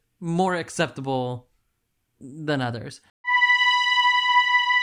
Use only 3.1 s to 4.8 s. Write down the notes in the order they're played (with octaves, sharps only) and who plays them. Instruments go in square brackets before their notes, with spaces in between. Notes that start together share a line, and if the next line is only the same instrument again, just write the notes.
[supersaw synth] B5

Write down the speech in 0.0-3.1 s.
more acceptable than others.